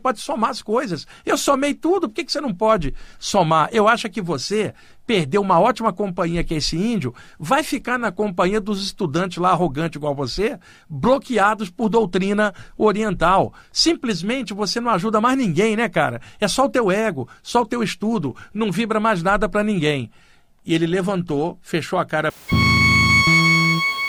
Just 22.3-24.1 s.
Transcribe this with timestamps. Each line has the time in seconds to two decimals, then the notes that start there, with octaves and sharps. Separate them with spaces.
22.52 E2 A2 C3 C#6
23.27 E3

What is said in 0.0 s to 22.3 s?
pode somar as coisas. Eu somei tudo, por que, que você não pode somar? Eu acho que você perdeu uma ótima companhia que é esse índio, vai ficar na companhia dos estudantes lá arrogantes igual você, bloqueados por doutrina oriental. Simplesmente você não ajuda mais ninguém, né, cara? É só o teu ego, só o teu estudo, não vibra mais nada para ninguém. E ele levantou, fechou a cara